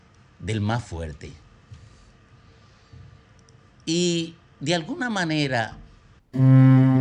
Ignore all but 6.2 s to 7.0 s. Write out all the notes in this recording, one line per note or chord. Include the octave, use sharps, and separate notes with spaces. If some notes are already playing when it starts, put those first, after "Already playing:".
C3